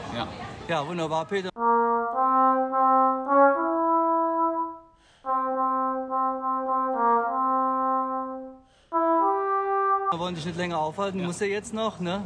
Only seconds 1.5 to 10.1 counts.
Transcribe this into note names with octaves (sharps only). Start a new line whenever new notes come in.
A#3
C4
C4
C#4
E4
C4
C4
C4
C4
C4
A#3
C4
E4
G4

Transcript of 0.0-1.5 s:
Ja, Ja, wunderbar, Peter.